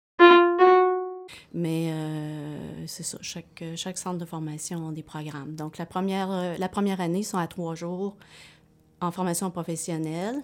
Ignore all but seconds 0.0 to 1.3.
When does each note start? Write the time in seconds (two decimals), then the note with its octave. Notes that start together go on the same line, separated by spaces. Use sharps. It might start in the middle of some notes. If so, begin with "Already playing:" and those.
0.20 F4
0.59 F#4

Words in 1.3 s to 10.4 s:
Mais euh, c'est ça. Chaque, chaque centre de formation a des programmes. Donc la première, euh, la première année, ils sont à trois jours en formation professionnelle.